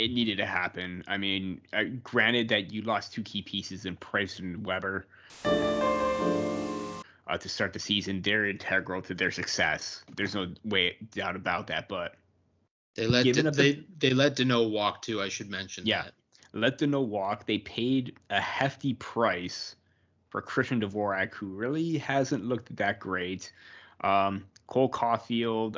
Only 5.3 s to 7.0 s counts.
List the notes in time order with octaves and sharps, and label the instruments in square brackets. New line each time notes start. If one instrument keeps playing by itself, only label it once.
[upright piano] G#2 F3 A3 D4 [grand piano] D5
[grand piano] D5
C5
C5
[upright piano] G#2 F3 A3 D4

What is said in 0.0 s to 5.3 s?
it needed to happen. I mean, uh, granted that you lost two key pieces in Price and Weber